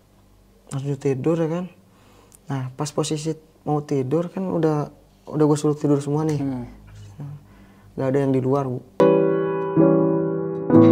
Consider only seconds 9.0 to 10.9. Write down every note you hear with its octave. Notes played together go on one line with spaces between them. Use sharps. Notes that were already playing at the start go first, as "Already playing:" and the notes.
Already playing: E3 G3 C#4 B4
E3 G3 C#4
A2 E3 B3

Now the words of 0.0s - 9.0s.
lanjut tidur ya kan. Nah pas posisi mau tidur kan udah udah gue suruh tidur semua nih. Hmm. nggak ada yang di luar. Bu.